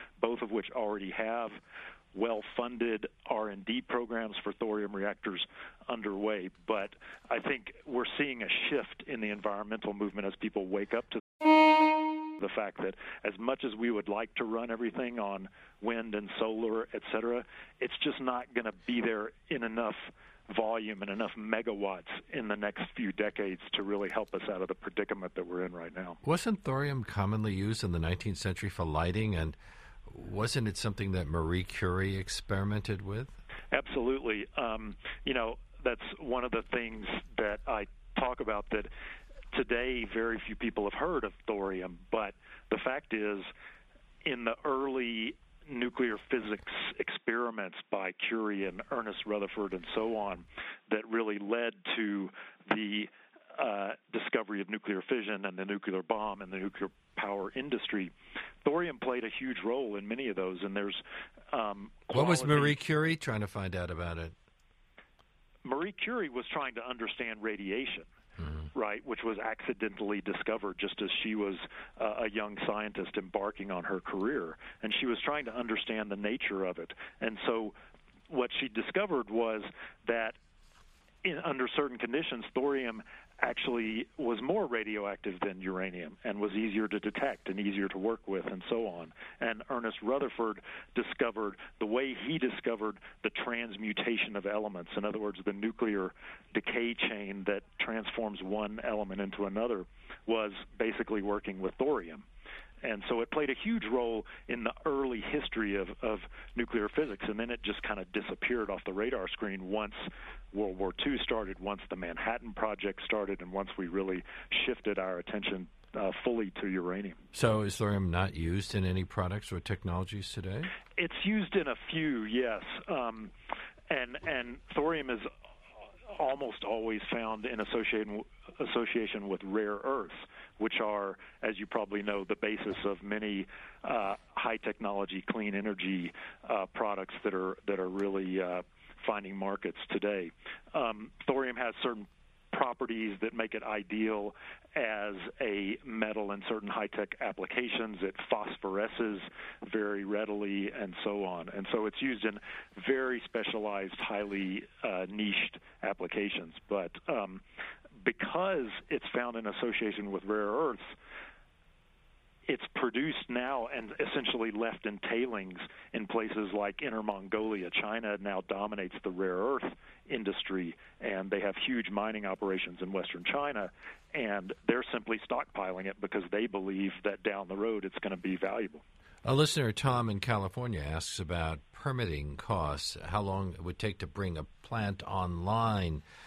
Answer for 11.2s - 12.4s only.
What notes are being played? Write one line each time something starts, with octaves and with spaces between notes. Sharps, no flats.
D#4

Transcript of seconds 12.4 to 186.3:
the fact that as much as we would like to run everything on wind and solar, et cetera, it's just not going to be there in enough volume and enough megawatts in the next few decades to really help us out of the predicament that we're in right now. Wasn't thorium commonly used in the 19th century for lighting, and wasn't it something that Marie Curie experimented with? Absolutely. Um, you know, that's one of the things that I talk about that today very few people have heard of thorium, but the fact is, in the early nuclear physics experiments by Curie and Ernest Rutherford and so on that really led to the uh, discovery of nuclear fission and the nuclear bomb and the nuclear power industry. Thorium played a huge role in many of those, and there's. Um, what was Marie Curie trying to find out about it? Marie Curie was trying to understand radiation. Right, which was accidentally discovered just as she was uh, a young scientist embarking on her career, and she was trying to understand the nature of it. And so, what she discovered was that in, under certain conditions, thorium actually was more radioactive than uranium and was easier to detect and easier to work with and so on. And Ernest Rutherford discovered the way he discovered the transmutation of elements, in other words, the nuclear decay chain that transforms one element into another, was basically working with thorium and so it played a huge role in the early history of, of nuclear physics, and then it just kind of disappeared off the radar screen once World War II started, once the Manhattan Project started, and once we really shifted our attention uh, fully to uranium. So, is thorium not used in any products or technologies today? It's used in a few, yes, um, and and thorium is almost always found in association association with rare earths, which are, as you probably know, the basis of many uh, high technology, clean energy uh, products that are that are really uh, finding markets today. Um, thorium has certain properties that make it ideal as a metal in certain high tech applications. It phosphoresces very readily and so on. And so it's used in very specialized, highly uh, niched applications. But um, because it's found in association with rare earths, it's produced now and essentially left in tailings in places like Inner Mongolia. China now dominates the rare earth industry, and they have huge mining operations in western China, and they're simply stockpiling it because they believe that down the road it's going to be valuable. A listener, Tom in California, asks about permitting costs, how long it would take to bring a plant online.